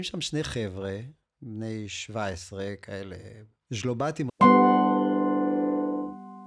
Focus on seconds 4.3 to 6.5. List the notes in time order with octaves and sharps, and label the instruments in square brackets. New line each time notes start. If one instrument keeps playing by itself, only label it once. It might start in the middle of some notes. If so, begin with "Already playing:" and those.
[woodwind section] D2 E3 D4 [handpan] G3 B3 [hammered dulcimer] F#5 C6